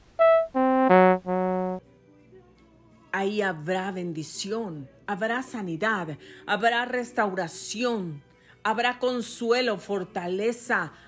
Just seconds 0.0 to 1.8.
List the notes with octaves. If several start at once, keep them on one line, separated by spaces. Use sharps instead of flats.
E5
C4
F#3
F#3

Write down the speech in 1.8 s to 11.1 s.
ahí habrá bendición, habrá sanidad, habrá restauración, habrá consuelo, fortaleza,